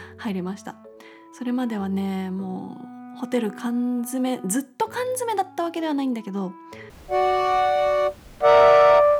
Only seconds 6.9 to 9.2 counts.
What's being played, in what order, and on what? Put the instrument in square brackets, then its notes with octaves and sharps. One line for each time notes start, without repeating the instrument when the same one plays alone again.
[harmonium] F#4 D5 F#5
[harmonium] A#4 E5 F#5 [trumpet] D5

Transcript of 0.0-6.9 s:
入れましたそれまではねもうホテル缶詰ずっと缶詰だったわけではないんだけど